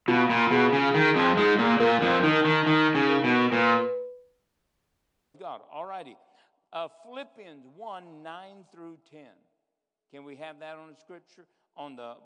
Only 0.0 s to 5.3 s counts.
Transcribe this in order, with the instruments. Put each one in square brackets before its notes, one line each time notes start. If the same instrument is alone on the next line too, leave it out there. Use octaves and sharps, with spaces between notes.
[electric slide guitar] B2 [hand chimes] F4
[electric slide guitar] A#2
[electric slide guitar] B2 [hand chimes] G#4
[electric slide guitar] C#3
[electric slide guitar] D#3 [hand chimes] G#4
[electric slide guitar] F2 F3
[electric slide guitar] G#2 G#3 [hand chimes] F4
[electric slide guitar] A#2 A#3
[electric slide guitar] A#2 A#3 [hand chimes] A#4
[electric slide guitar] F2 F3
[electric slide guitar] D#3 [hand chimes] D#4
[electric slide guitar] D#3
[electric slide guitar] D#3 [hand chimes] D#4
[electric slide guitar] C#3
[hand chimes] A#4
[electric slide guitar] B2
[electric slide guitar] A#2 [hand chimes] B4